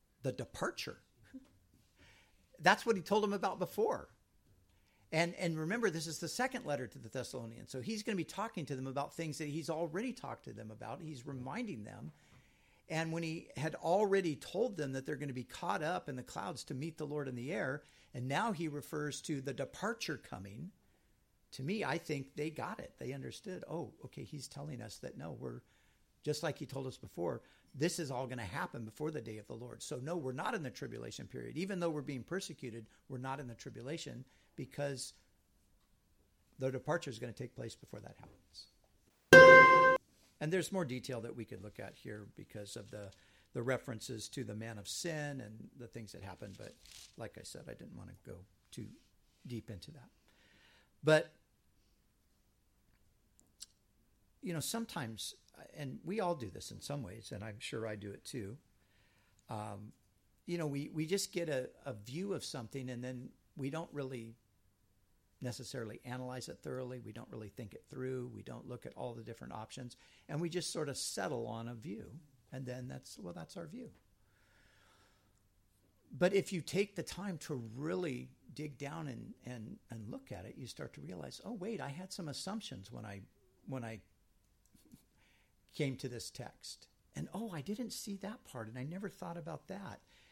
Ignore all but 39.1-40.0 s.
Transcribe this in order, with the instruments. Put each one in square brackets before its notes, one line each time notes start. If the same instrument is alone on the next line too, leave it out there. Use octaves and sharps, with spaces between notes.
[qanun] C5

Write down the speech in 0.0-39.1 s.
the departure? That's what he told them about before. And and remember, this is the second letter to the Thessalonians. So he's going to be talking to them about things that he's already talked to them about. He's reminding them. And when he had already told them that they're going to be caught up in the clouds to meet the Lord in the air, and now he refers to the departure coming, to me, I think they got it. They understood, oh, okay, he's telling us that no, we're just like he told us before, this is all going to happen before the day of the Lord. So, no, we're not in the tribulation period. Even though we're being persecuted, we're not in the tribulation because the departure is going to take place before that happens.